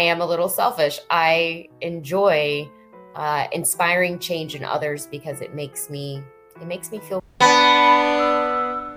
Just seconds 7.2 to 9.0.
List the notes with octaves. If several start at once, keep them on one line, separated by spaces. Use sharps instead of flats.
B3 D4 B5
E6